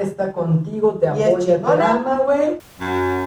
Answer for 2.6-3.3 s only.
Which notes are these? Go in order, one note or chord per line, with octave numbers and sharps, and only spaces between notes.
F#2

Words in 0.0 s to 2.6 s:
está contigo, te Y apoya, te ama, güey.